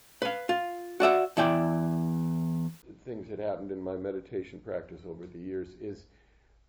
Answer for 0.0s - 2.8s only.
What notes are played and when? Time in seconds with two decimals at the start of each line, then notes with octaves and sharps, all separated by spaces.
0.22 B4 F5
0.49 F4
1.00 F#4 D5 E5 F#5
1.37 E2 E4 D5 G5